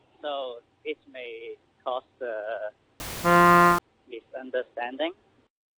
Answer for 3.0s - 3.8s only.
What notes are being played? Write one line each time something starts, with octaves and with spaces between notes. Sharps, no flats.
F3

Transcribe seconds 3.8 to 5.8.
misunderstanding.